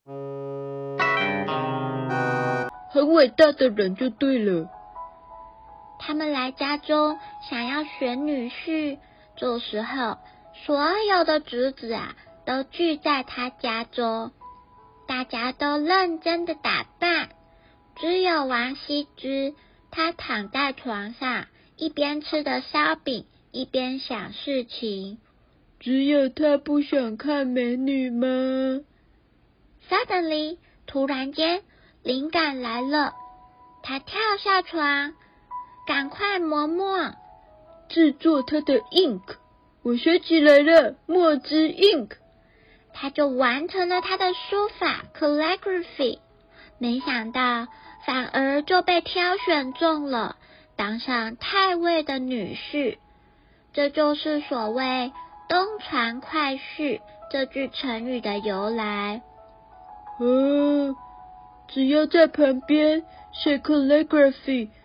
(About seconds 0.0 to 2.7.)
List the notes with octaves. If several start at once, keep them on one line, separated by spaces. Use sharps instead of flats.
C#3
F#4 B4 E5
G2 G5
C3 D#3
B2 F#4 G5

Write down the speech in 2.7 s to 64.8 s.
很伟大的人就对了。他们来家中想要选女婿，这时候所有的侄子啊都聚在他家中。大家都认真的打扮，只有王羲之，他躺在床上，一边吃着烧饼，一边想事情。只有他不想看美女吗？Suddenly，突然间灵感来了，他跳下床，赶快磨墨，制作他的 ink。我学起来了，墨汁 ink。他就完成了他的书法 calligraphy，没想到反而就被挑选中了，当上太尉的女婿。这就是所谓“东传快婿”这句成语的由来。哦，只要在旁边写 calligraphy，